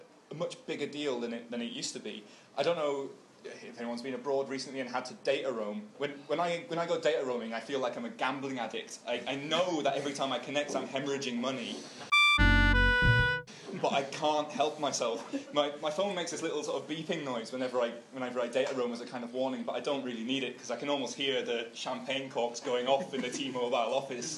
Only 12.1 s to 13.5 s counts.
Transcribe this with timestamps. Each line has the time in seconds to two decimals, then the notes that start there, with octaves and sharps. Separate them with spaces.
12.12 D6
12.38 F#1 D4 E4
12.74 B4
13.02 A#2 D3
13.19 D#3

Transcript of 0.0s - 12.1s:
a much bigger deal than it, than it used to be. I don't know if anyone's been abroad recently and had to data roam, when, when, I, when I go data roaming, I feel like I'm a gambling addict. I, I know that every time I connect, I'm hemorrhaging money,